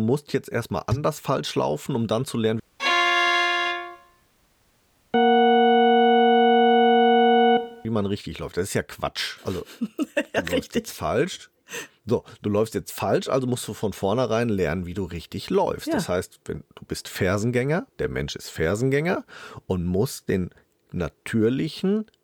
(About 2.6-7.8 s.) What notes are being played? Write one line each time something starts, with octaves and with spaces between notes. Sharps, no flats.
F4 C#5
A#3 F#5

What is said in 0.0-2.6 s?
musst jetzt erstmal anders falsch laufen, um dann zu lernen,